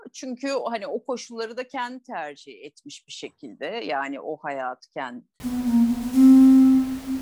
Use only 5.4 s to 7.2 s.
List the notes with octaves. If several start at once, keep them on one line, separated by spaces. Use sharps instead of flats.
B3
A#3
B3
B3
C4
C4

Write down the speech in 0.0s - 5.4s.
Çünkü hani o koşulları da kendi tercih etmiş bir şekilde. Yani o hayatı kendi